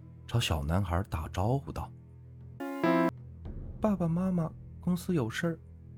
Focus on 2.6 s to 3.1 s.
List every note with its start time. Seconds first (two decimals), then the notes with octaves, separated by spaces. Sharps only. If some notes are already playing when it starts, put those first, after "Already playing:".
Already playing: C#4 F4
2.83 F3 C4 E4